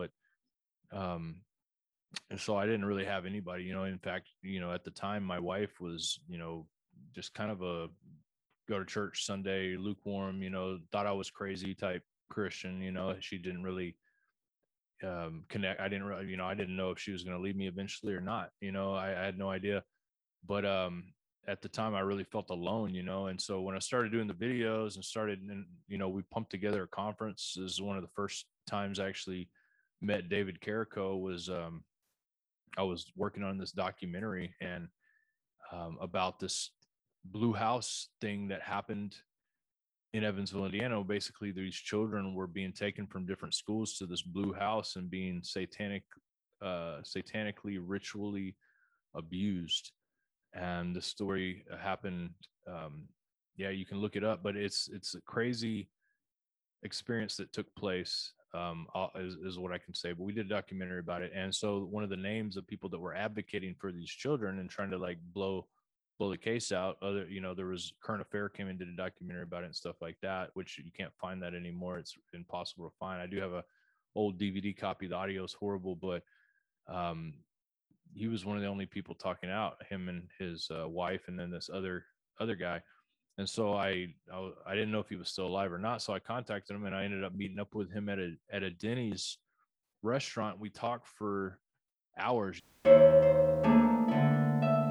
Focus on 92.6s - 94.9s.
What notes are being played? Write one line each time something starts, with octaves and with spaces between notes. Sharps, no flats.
D#2 E4 C5 C#5
C5
E3 A3 A#3 D4 G#4
D3 E4
E5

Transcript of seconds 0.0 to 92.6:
But um and so I didn't really have anybody, you know. In fact, you know, at the time my wife was, you know, just kind of a go to church Sunday, lukewarm, you know, thought I was crazy type Christian, you know, she didn't really um, connect. I didn't really, you know, I didn't know if she was going to leave me eventually or not, you know, I, I had no idea. But um, at the time I really felt alone, you know. And so when I started doing the videos and started, and you know, we pumped together a conference. This is one of the first times I actually met David Carrico. Was um, I was working on this documentary and um, about this blue house thing that happened in Evansville, Indiana. Basically, these children were being taken from different schools to this blue house and being satanic, uh, satanically, ritually abused. And the story happened. Um, yeah, you can look it up, but it's it's a crazy experience that took place. Um, is, is what I can say. But we did a documentary about it, and so one of the names of people that were advocating for these children and trying to like blow blow the case out. Other, you know, there was current affair came and did a documentary about it and stuff like that, which you can't find that anymore. It's impossible to find. I do have a old DVD copy. The audio is horrible, but um, he was one of the only people talking out. Him and his uh, wife, and then this other other guy. And so I, I I didn't know if he was still alive or not. So I contacted him, and I ended up meeting up with him at a at a Denny's restaurant. We talked for hours.